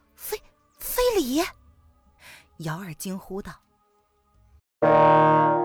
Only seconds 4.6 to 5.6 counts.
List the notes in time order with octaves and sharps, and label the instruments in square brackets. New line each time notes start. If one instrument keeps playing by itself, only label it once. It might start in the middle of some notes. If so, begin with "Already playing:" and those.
[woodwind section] A#2 D#3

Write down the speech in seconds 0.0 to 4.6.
非非礼？”瑶儿惊呼道